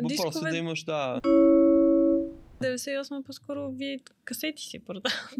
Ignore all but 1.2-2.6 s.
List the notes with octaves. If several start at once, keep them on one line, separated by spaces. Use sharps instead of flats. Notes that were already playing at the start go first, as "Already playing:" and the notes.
C#4 E4 C#5